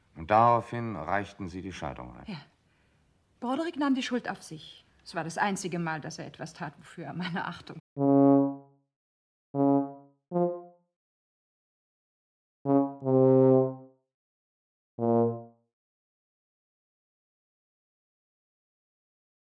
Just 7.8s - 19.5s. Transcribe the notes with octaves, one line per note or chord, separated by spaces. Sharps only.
C#3
C#3
F3
C#3
C3
A#2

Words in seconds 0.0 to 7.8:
Und daraufhin reichten Sie die Scheidung ein. Ja. Broderick nahm die Schuld auf sich. Es war das einzige Mal, dass er etwas tat, wofür er meine Achtung